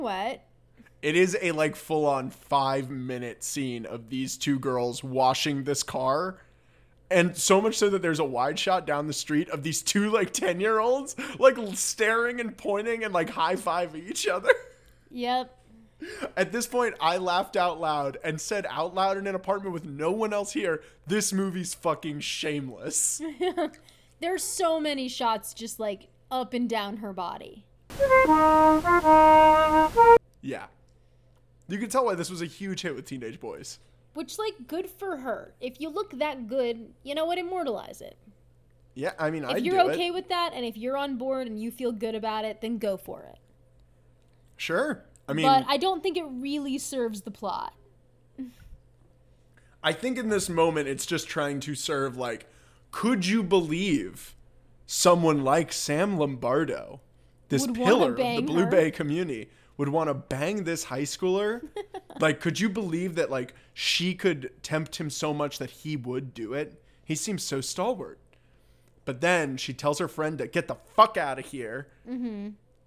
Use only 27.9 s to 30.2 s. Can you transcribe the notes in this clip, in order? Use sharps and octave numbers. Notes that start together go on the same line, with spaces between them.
C#5
C5
D#4
F4
D#4
A#4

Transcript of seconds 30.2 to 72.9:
yeah. You can tell why this was a huge hit with teenage boys. Which, like, good for her. If you look that good, you know what? Immortalize it. Yeah, I mean, I If you're do okay it. with that and if you're on board and you feel good about it, then go for it. Sure. I mean, but I don't think it really serves the plot. I think in this moment it's just trying to serve like, could you believe someone like Sam Lombardo, this pillar of the Blue her? Bay community, would want to bang this high schooler? like, could you believe that like she could tempt him so much that he would do it? He seems so stalwart. But then she tells her friend to get the fuck out of here. Mm-hmm.